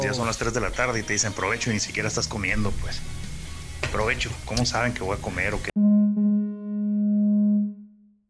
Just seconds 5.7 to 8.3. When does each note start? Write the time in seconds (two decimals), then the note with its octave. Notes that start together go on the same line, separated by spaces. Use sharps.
5.76 G#3
6.16 G#3